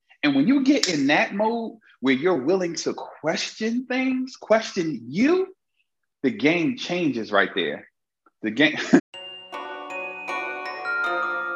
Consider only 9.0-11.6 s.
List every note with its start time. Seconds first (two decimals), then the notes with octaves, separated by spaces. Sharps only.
9.14 F#3 F7
9.52 B3 D4 F#4
9.90 F#3 D#7
10.28 B3 D4 F#4 D7
10.65 D3 A#6
10.85 F6
11.04 F3 A#3 D#6
11.23 D6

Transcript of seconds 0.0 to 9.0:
And when you get in that mode where you're willing to question things, question you, the game changes right there. The game